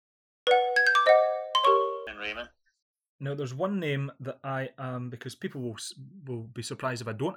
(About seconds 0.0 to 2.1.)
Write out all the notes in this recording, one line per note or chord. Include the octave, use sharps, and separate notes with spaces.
B4 D5 F#5
G#6
G6
D6
C5 D#5 F#5
C6
G4 A#4 C#5 C#6